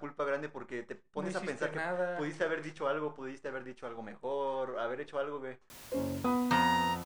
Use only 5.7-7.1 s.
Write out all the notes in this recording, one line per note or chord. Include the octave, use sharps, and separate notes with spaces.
F#1 C#4 C5
B3 F#5 B5 D#6
F2 A#5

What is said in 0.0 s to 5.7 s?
culpa grande porque te pones a pensar que nada. pudiste haber dicho algo, pudiste haber dicho algo mejor, haber hecho algo, güey.